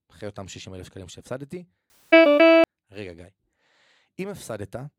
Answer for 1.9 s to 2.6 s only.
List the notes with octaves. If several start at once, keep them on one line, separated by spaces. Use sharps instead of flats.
E4
D4
E4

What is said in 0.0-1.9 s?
אחרי אותם 60 אלף שקלים שהפסדתי,